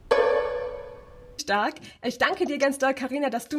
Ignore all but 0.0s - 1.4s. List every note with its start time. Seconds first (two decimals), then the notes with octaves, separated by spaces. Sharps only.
0.11 B4 C#5 D5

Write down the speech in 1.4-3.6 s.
stark. Ich danke dir ganz doll, Karina, dass du